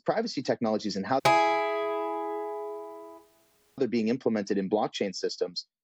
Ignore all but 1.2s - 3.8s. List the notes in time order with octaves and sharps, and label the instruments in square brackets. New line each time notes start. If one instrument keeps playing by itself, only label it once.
[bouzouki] E4 G#4